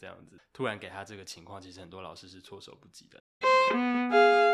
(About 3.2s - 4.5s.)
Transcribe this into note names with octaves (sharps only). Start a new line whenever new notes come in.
C5
B3
G#4 F5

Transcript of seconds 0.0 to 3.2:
这样子突然给他这个情况，其实很多老师是措手不及的。